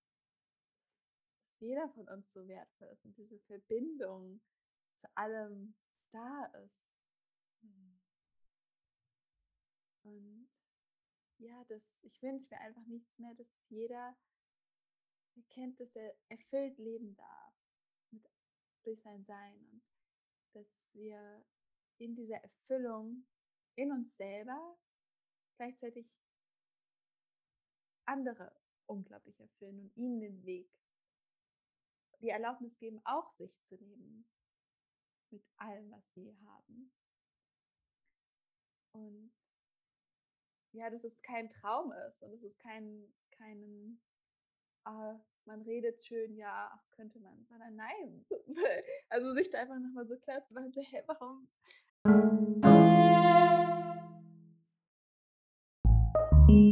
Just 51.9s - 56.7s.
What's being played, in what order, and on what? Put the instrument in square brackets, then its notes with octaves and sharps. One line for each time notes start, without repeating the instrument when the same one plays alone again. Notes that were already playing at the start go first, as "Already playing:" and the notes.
[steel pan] G#3 A3
[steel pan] E3 G#3 C#4 [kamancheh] F4
[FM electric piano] A1
D#5
D2
G#3